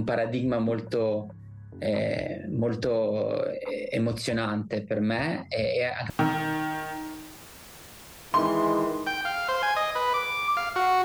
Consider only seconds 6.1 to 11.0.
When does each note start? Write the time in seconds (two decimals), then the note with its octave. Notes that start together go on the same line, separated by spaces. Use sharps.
6.19 D#3
8.34 D#3 E3 G#3 C6
9.07 G5
9.25 F5
9.48 C5
9.63 G#5
9.76 D#5
9.95 B4
10.14 D6
10.57 F5
10.76 F#4